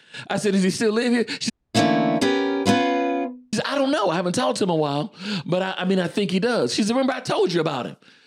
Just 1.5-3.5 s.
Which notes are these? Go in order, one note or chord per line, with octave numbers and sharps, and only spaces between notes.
D3 E3 A3 A#3 C#4 E4
B3 C#4 G4 A#4
B3 C#4 F4 B4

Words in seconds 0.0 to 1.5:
I said, "Does he still live here?" She